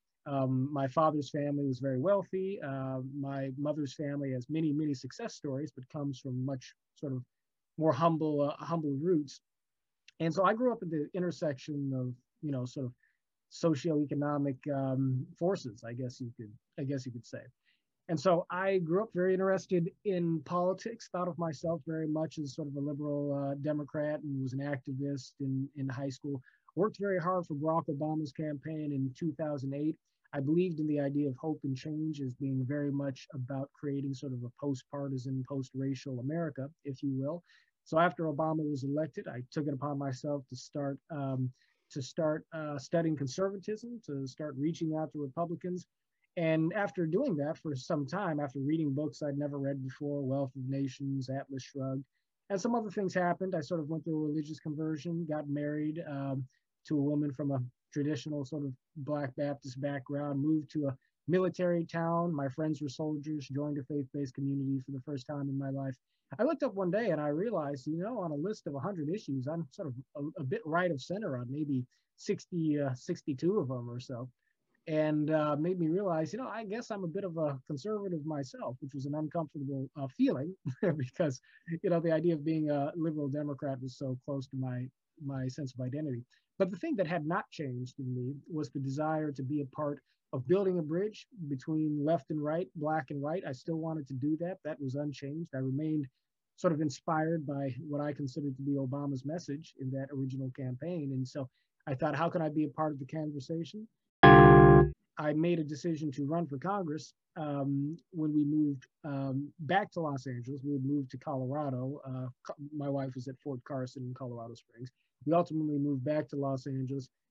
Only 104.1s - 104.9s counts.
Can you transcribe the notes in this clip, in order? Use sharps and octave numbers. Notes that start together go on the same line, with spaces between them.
C2 D3 F4 G4 G#6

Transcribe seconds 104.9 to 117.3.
I made a decision to run for Congress um, when we moved um, back to Los Angeles. We moved to Colorado. Uh, my wife was at Fort Carson in Colorado Springs. We ultimately moved back to Los Angeles.